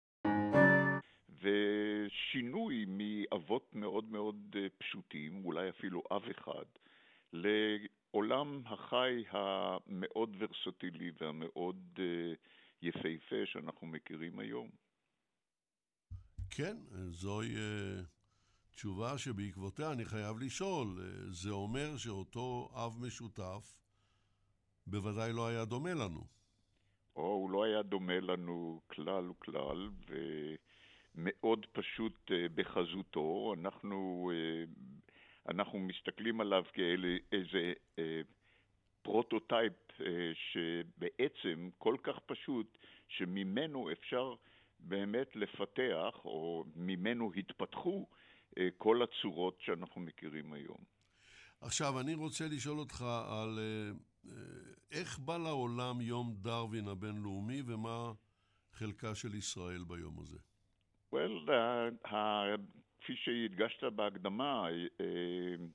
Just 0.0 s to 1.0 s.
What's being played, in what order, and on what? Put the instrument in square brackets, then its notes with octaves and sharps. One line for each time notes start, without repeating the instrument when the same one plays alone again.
[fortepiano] G#2
[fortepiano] C#3 F#3 [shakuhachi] D5